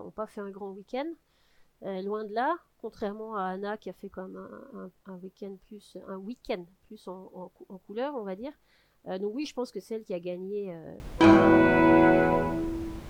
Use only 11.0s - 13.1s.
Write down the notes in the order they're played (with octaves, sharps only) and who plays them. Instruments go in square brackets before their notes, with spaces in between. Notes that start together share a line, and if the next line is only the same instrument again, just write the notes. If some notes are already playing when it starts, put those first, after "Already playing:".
[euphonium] E2 [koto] A2 G#3 G5 [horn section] F#3 B4 [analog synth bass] E4